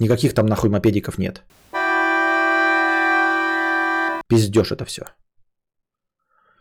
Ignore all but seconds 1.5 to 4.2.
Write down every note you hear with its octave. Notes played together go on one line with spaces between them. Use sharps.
E4 F#4 D5 G5 B5